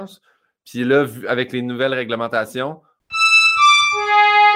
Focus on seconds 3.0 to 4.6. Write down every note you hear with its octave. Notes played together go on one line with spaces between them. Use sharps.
E6
D6
G#4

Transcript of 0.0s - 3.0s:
pense. Puis là, avec les nouvelles réglementations,